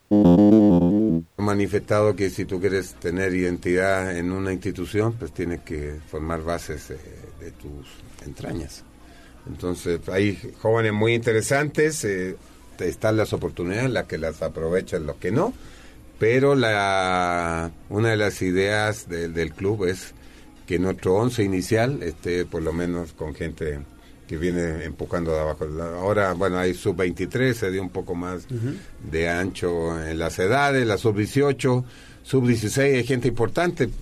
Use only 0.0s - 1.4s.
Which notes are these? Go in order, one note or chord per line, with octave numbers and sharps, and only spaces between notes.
G#2
F2
G#2
A2
G#2
F2
F2
G#2
A2
E2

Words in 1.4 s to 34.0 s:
he manifestado que si tú quieres tener identidad en una institución, pues tienes que formar bases eh, de tus entrañas. Entonces, hay jóvenes muy interesantes, están las oportunidades, las que las aprovechan, los que no. Pero la, una de las ideas del club es que nuestro once inicial esté por lo menos con gente que viene empujando de abajo. Ahora, bueno, hay sub-23, se dio un poco más de ancho en las edades, la sub-18, sub-16 hay gente importante.